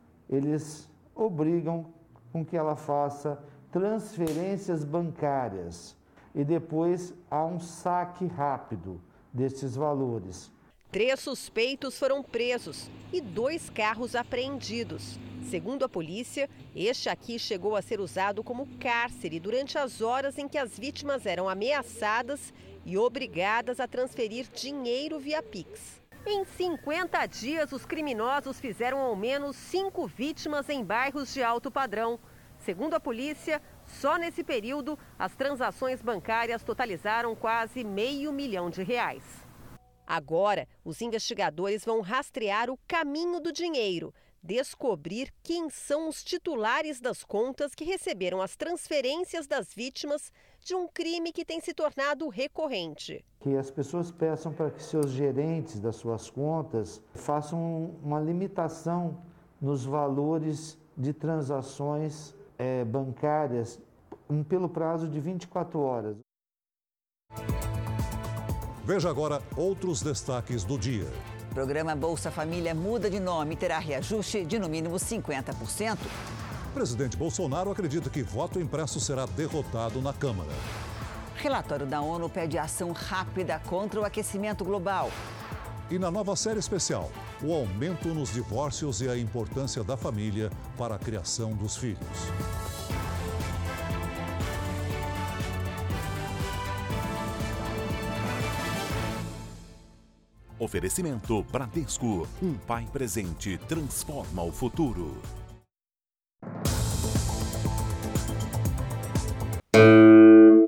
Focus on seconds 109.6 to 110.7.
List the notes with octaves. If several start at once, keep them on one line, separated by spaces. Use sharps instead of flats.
A2